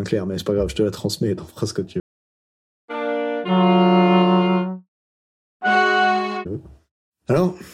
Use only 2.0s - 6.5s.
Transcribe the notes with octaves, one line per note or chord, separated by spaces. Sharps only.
A#3 D4
D3 F#3 F4
G#3 F#4 F#5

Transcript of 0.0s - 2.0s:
clair, mais c'est pas grave, je te la transmets et t'en feras ce que tu